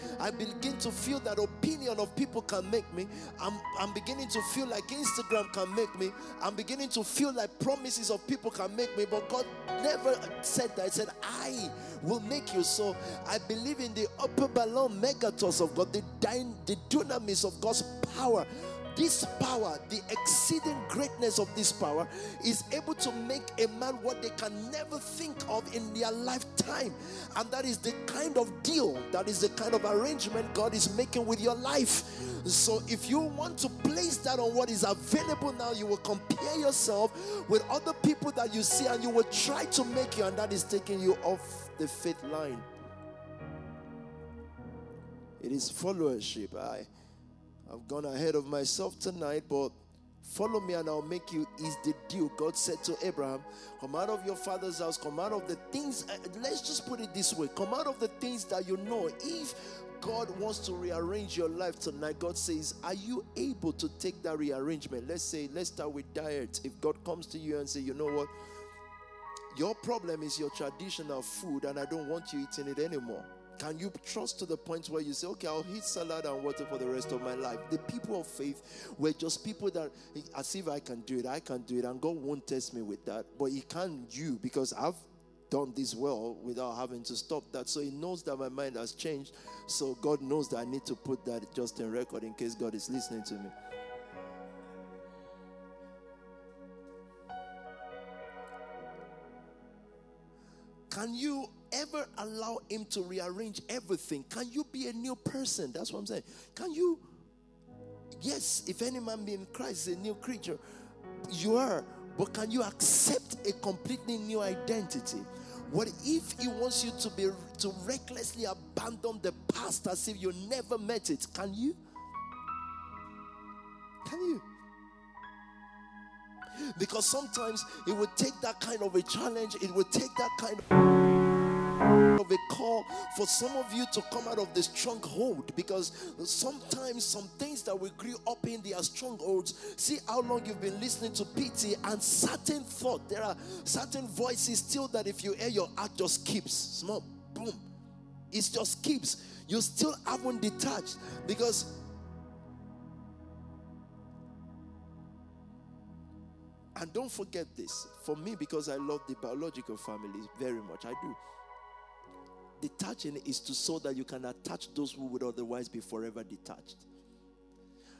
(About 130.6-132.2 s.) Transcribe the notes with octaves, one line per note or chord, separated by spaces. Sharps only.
D3 F#3 C#4
C#2 C#3 G#3